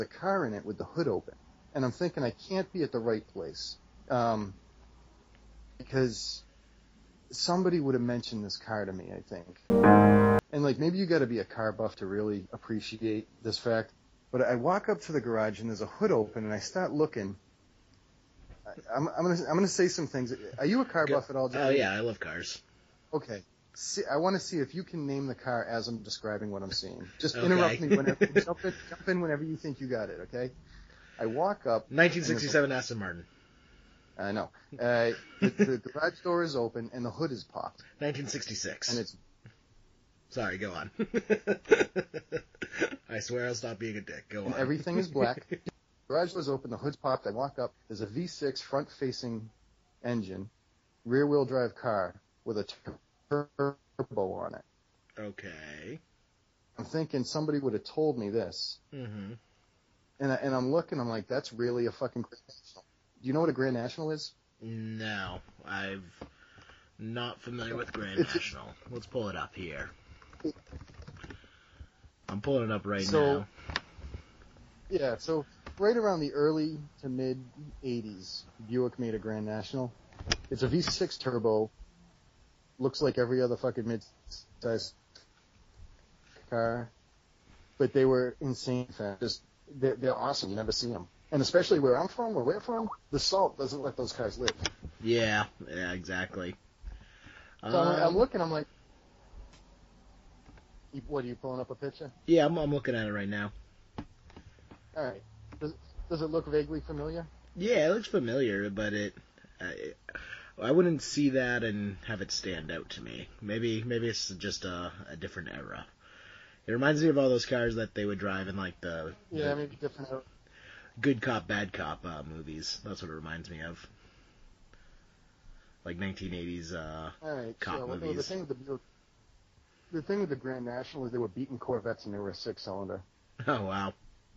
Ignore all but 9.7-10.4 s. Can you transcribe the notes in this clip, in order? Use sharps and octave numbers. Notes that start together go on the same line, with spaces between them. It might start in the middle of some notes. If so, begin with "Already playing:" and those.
Already playing: G#2 G3 A#3
G#2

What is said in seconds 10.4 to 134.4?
And like, maybe you gotta be a car buff to really appreciate this fact. But I walk up to the garage and there's a hood open and I start looking. I, I'm, I'm gonna I'm gonna say some things. Are you a car buff at all? Oh Jerry? yeah, I love cars. Okay. See, I want to see if you can name the car as I'm describing what I'm seeing. Just Okay. interrupt me whenever, jump in, jump in whenever you think you got it, okay? I walk up. 1967 Aston Martin. I know. Uh, the, the garage door is open and the hood is popped. 1966. And it's, Sorry, go on. I swear I'll stop being a dick. Go on. everything is black. garage door's open, the hood's popped, I walk up, there's a V6 front facing engine, rear wheel drive car with a turbo on it. Okay. I'm thinking somebody would have told me this. Mm-hmm. And, I, and I'm looking, I'm like, that's really a fucking Grand National. Do you know what a Grand National is? No, I've not familiar with Grand It's- National. Let's pull it up here. I'm pulling it up right So- now. Yeah, so right around the early to mid 80s, Buick made a Grand National. It's a V6 turbo. Looks like every other fucking mid-size car. But they were insane fast. Just, they're, they're awesome. You never see them. And especially where I'm from, where we're from, the salt doesn't let those cars live. Yeah, yeah, exactly. So I'm, I'm Um, looking, I'm like, what, are you pulling up a picture? yeah, I'm, I'm looking at it right now. Alright. Does, does it look vaguely familiar? Yeah, it looks familiar, but it, I, I wouldn't see that and have it stand out to me. Maybe, maybe it's just a, a different era. It reminds me of all those cars that they would drive in like the, Yeah, the maybe different. good cop, bad cop uh, movies. That's what it reminds me of. Like 1980s. Uh, right. cop so well, the movies. thing with the the thing with the Grand National is they were beating Corvettes and they were a six cylinder, oh wow.